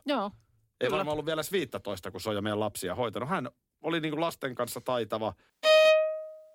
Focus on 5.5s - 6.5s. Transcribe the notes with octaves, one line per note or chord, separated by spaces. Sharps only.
D#5